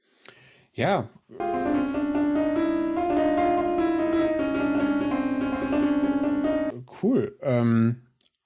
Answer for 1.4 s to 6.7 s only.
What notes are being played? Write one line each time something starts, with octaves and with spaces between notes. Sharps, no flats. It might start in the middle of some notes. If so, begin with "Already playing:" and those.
Already playing: F4 G4 G#4
C4
D4
C#4
D4
D4
D#4
E4
F4
D4
D#4
F4
F4
E4
D#4
E4
D#4
C#4
C#4
D4
D4
C#4
C#4
C4
C#4
C4
C#4
D4
C#4
C#4
D4
D#4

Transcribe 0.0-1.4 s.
Ja,